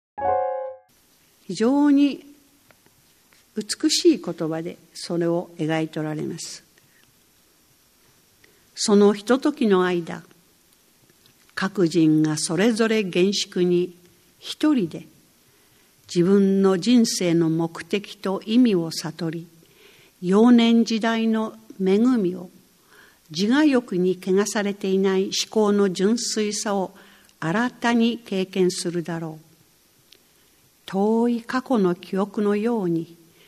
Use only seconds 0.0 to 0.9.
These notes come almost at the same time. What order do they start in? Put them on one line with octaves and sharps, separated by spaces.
G#5 C#5 F#5 C5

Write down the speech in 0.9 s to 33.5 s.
非常に美しい言葉でそれを描いておられます。そのひとときの間各人がそれぞれ厳粛に一人で自分の人生の目的と意味を悟り幼年時代の恵みを自我欲に汚されていない思考の純粋さを新たに経験するだろう。遠い過去の記憶のように